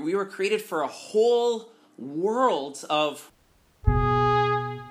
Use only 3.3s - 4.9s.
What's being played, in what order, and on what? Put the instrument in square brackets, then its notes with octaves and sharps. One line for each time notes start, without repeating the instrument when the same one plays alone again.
[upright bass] B2 [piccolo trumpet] G#4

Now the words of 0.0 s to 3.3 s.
we were created for a whole world of